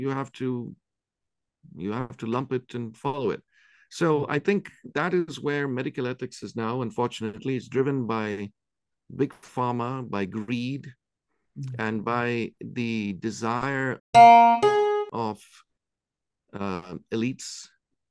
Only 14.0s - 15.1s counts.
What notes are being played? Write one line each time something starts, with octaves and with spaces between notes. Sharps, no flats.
A#3
G#4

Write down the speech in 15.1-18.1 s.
of uh, elites